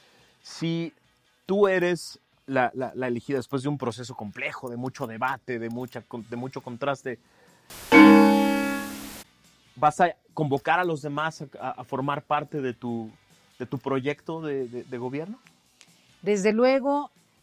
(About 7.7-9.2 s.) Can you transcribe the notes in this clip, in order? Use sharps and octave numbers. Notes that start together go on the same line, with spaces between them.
G#3 C#4 D#4 A#4 A5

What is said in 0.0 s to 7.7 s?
Si tú eres la, la- la elegida después de un proceso complejo, de mucho debate, de, mucha, de mucho contraste,